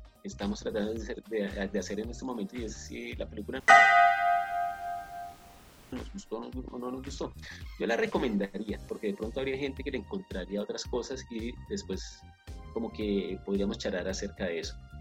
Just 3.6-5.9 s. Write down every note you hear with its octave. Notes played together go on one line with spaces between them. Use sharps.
F5 G5 D#6 F#6 A#6 B6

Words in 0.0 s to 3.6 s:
estamos tratando de hacer, de- de hacer en este momento y es si la película